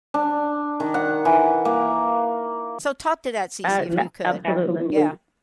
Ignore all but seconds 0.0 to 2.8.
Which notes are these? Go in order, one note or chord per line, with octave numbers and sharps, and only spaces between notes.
D4
D#3
F#5
E3
A#3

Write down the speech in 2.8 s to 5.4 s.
So talk to that, Cece, if you could. Absolutely. Yeah.